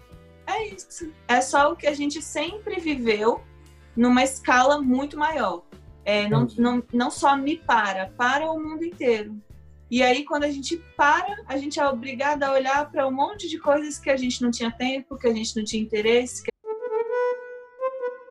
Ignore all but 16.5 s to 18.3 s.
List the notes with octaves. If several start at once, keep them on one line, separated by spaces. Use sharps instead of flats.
A4
B4
A4
A#4
B4
C5
B4